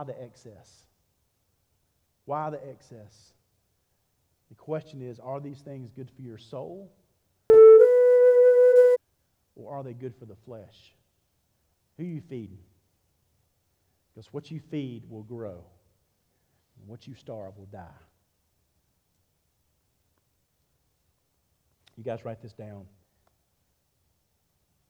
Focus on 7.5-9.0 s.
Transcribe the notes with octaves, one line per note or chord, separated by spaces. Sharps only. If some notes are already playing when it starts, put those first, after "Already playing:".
Already playing: A4
B4
B4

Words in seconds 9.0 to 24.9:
or are they good for the flesh? Who are you feeding? Because what you feed will grow, and what you starve will die. You guys write this down.